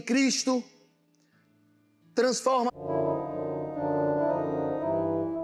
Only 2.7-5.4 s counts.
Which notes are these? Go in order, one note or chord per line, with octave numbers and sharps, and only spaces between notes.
F#2 D3 F3
E4
D#4
F#2 D3 F3
F#2 D3 F3 D4
E4
F#2 D3 F3 D#4
G2 E3 E4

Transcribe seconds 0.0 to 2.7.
Cristo, transforma